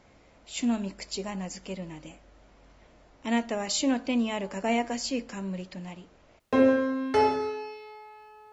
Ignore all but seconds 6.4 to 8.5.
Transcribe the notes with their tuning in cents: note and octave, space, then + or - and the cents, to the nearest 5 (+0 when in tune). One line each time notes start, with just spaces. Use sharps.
C4 +15
G#4 +45